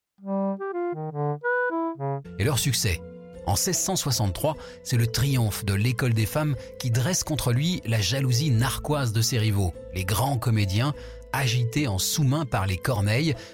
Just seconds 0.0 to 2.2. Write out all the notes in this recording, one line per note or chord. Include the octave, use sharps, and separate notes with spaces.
G3
G4
F4
D#3
D3
B4
E4
C#3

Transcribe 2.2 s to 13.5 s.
et leur succès. En 1663, c'est le triomphe de l'école des femmes qui dresse contre lui la jalousie narquoise de ses rivaux, les grands comédiens, agités en sous-main par les corneilles,